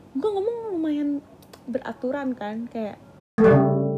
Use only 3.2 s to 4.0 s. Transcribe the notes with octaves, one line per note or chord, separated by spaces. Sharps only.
A3
G3
C#3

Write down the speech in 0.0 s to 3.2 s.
gue ngomong lumayan beraturan kan. Kayak